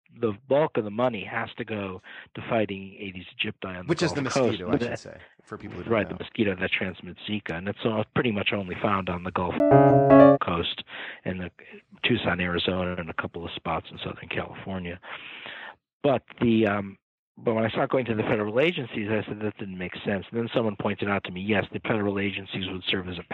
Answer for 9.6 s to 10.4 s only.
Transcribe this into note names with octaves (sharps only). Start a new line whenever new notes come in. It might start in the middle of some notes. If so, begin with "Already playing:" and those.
Already playing: D4 E5
C#3
C#3
C#4 E5
D5